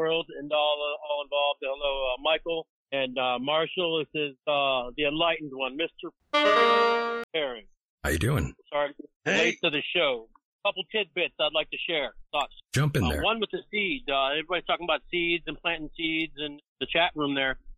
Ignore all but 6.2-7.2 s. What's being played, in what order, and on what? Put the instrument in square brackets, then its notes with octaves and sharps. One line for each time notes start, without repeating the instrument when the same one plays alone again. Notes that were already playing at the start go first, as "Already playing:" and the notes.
[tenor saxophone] D4
G#3
A#3